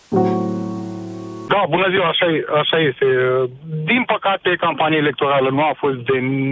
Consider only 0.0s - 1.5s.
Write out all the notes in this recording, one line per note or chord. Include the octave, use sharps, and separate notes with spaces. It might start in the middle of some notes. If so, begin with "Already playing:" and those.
A2 F#3 C4 F#4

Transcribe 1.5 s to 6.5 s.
Da, bună ziua, așa, așa este. Din păcate, campania electorală nu a fost de